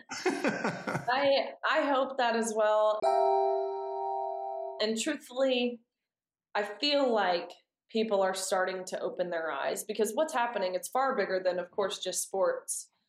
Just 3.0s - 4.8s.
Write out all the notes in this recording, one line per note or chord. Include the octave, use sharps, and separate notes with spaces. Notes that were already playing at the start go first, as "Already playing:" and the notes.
G4 E5 F5 G5 A#5